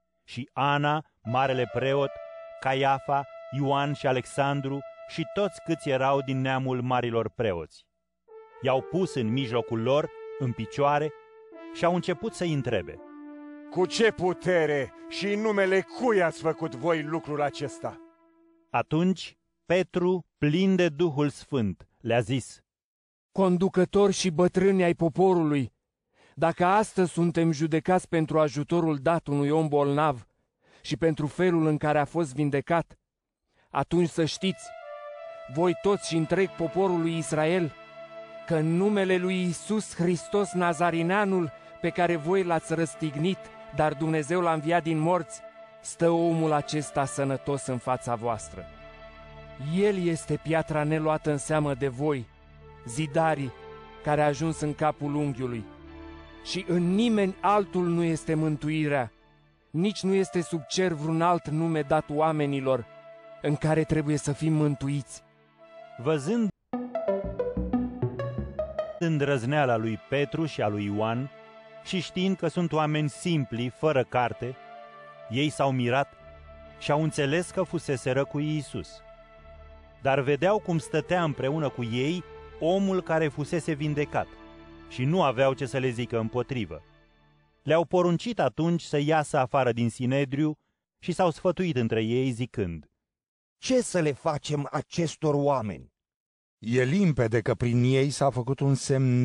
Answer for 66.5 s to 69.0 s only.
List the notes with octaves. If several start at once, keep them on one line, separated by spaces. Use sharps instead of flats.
B3
E5
G3
A#1
B4
B1
B3
B2
C#5
C#2
D#5
D#5